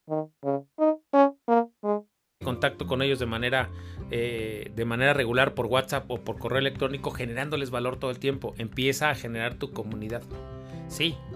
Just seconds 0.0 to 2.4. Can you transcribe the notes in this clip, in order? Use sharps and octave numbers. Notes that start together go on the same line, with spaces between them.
D#3
C#3
D#4
C#4
A#3
G#3